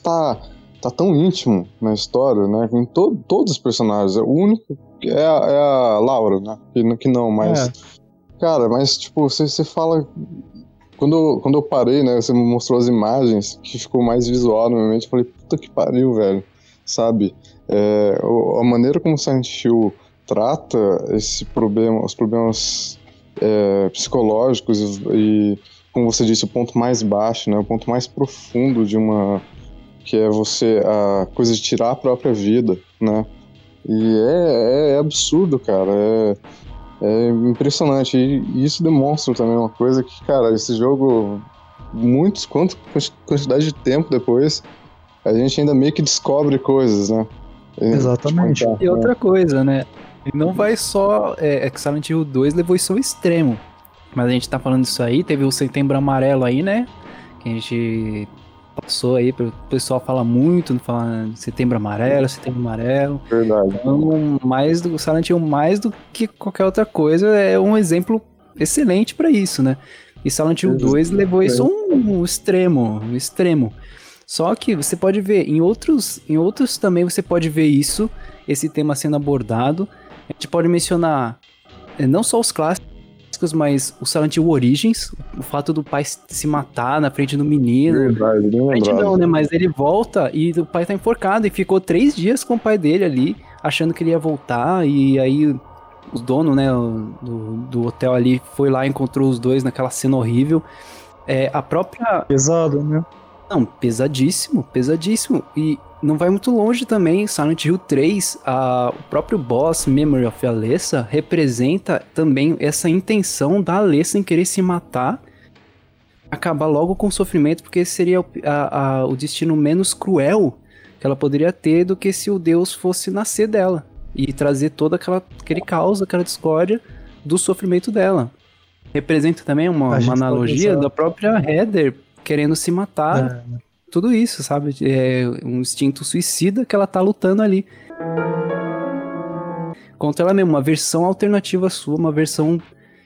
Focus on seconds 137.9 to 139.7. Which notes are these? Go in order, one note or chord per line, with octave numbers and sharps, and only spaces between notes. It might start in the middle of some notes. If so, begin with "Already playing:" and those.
Already playing: E4
E3
F3 A#4
F3
E4 C#5
F3
C#4
E4
F3
F3
E3